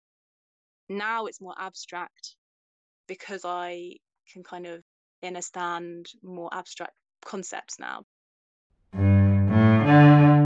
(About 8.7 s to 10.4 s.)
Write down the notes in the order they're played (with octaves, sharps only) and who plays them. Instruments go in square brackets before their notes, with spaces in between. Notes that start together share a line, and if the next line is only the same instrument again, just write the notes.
[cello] G2
A2
D3